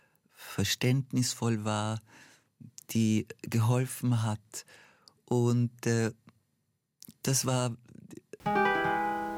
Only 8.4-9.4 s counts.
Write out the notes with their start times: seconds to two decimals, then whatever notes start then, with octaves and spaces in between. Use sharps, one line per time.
8.46 G#3
8.55 G4
8.65 B4
8.75 E4
8.84 G#3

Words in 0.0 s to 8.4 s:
verständnisvoll war, die geholfen hat. Und äh, das war